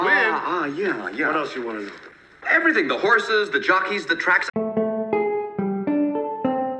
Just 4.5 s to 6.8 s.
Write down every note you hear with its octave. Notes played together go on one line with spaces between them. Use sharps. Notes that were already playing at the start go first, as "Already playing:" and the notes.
A3
A3
G#4
G3
D4
A4
C4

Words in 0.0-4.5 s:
Ah, ah, yeah, yeah. What else you want to know? Everything the horses, the jockeys, the tracks.